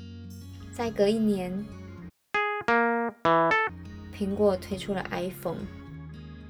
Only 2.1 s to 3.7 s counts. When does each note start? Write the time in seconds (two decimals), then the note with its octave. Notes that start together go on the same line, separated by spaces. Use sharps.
2.34 G#4
2.68 A#3
3.25 E3
3.51 A4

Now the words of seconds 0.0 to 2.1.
再隔一年，